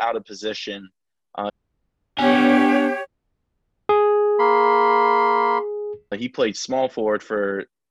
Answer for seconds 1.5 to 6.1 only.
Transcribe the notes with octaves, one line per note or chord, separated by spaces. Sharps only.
B3 D4 G4 C#5 G#5
G#4
A#3 B5 C6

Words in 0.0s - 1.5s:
out of position, uh,